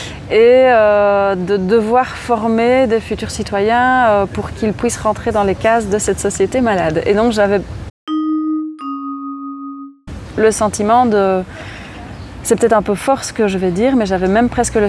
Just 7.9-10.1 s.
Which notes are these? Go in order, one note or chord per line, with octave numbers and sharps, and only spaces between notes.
D#4
C#4 D#6